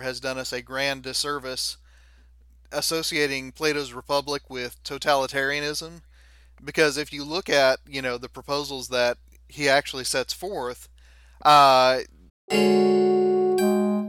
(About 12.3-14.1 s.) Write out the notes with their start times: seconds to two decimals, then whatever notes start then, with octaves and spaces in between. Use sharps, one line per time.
12.51 D3 G#3 C#4 F#4
13.58 G#3 G5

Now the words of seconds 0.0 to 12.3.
has done us a grand disservice associating Plato's Republic with totalitarianism. Because if you look at, you know, the proposals that he actually sets forth, uh,